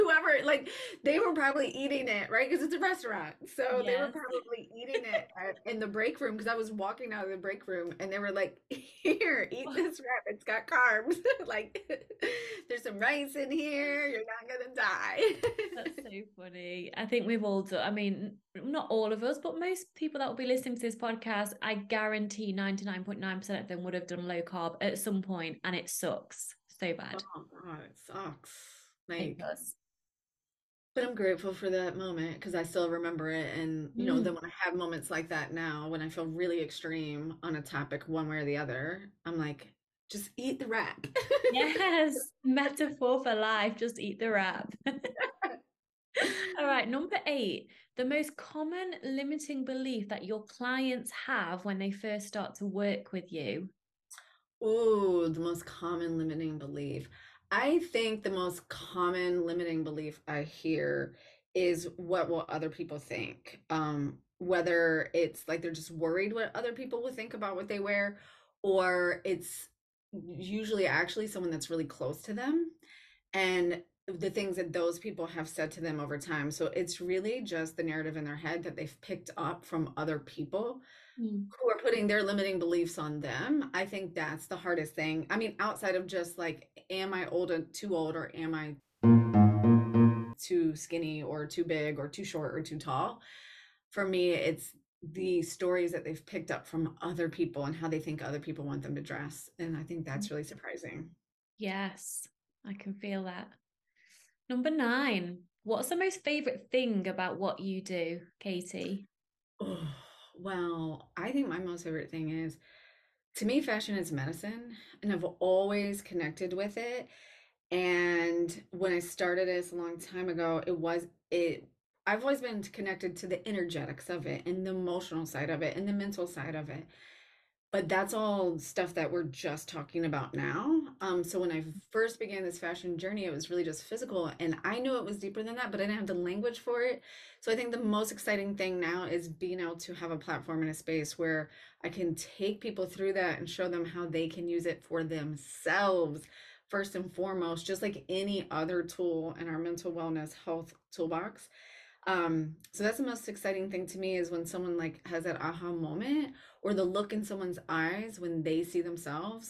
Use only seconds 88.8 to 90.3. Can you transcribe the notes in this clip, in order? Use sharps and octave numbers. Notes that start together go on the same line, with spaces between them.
A#2
G#2
A#2
A#2